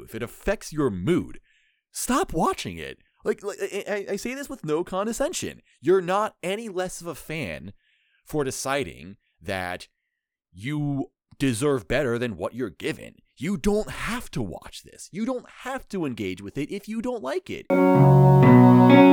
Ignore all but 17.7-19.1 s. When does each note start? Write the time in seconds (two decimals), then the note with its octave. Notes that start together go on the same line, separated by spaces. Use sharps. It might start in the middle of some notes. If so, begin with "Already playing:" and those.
Already playing: F#3 C#4
17.95 C#2
18.43 B2
18.90 C#4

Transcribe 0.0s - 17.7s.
if it affects your mood, stop watching it. Like, like I, I say this with no condescension. You're not any less of a fan for deciding that you deserve better than what you're given. You don't have to watch this. You don't have to engage with it if you don't like it,